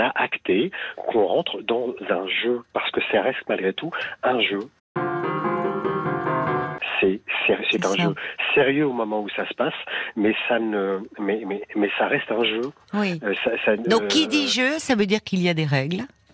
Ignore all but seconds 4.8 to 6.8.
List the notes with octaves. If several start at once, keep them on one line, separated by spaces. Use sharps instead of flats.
D3 F3
D#3 G3
F3 G#3
F3
D#3 G3
D#3 G3
D3 F3
C3 D#3
B2 D3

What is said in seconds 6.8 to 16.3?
C'est c'est un jeu sérieux au moment où ça se passe, mais ça ne, mais mais, mais ça reste un jeu. Oui. Euh, Donc qui dit jeu, ça veut dire qu'il y a des règles.